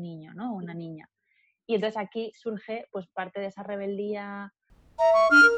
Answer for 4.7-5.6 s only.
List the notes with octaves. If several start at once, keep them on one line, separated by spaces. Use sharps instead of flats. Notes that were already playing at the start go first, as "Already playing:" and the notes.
E5 A#5
C#6
D4 F6
A#4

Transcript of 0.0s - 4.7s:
niño, ¿no? Una niña. Y entonces aquí surge pues parte de esa rebeldía